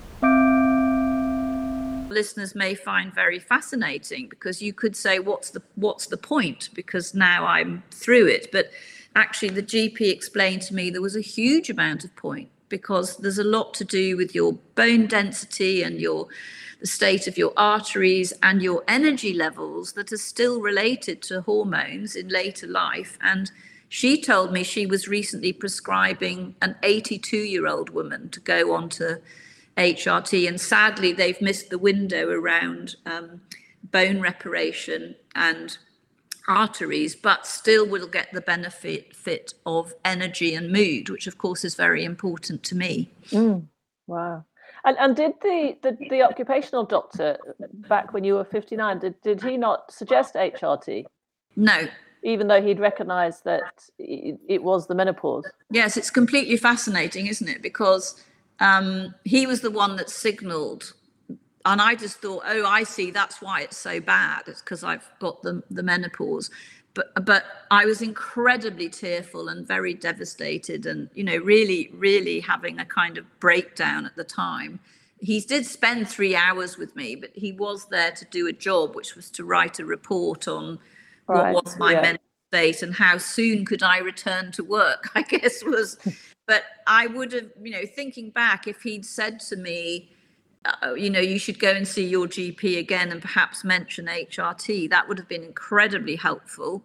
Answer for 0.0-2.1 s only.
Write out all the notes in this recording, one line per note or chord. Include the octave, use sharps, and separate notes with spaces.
C4 E5 F5 D6 G6 D7